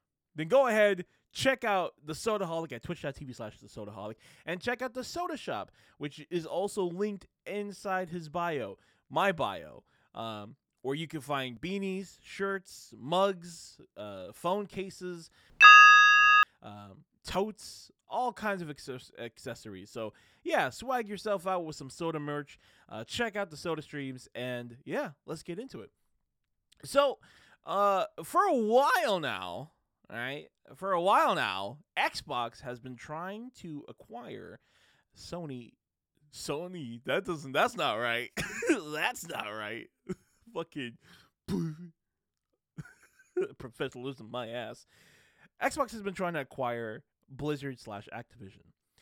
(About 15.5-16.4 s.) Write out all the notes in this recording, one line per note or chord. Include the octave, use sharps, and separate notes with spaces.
D#6 G#6 E7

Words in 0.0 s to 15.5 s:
Then go ahead, check out the Sodaholic at twitch.tv slash the Sodaholic and check out the Soda Shop, which is also linked inside his bio, my bio, um, where you can find beanies, shirts, mugs, uh, phone cases,